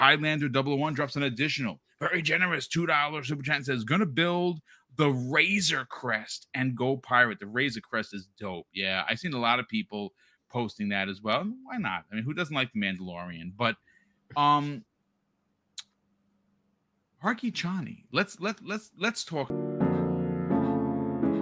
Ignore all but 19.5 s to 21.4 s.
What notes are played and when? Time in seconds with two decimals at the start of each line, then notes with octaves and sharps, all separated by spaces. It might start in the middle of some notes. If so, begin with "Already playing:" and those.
Already playing: D3 F#3 A#3 D4 F4
19.80 F2 D3 F#3 A#3
20.50 F2 C#3 F3 A3 C#4
21.23 E3 G#3 C#4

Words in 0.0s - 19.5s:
Highlander 001 drops an additional, very generous $2 super chat says, gonna build the Razor Crest and go pirate. The Razor Crest is dope. Yeah, I've seen a lot of people posting that as well. Why not? I mean, who doesn't like the Mandalorian? But um Harky Chani, let's let let's let's talk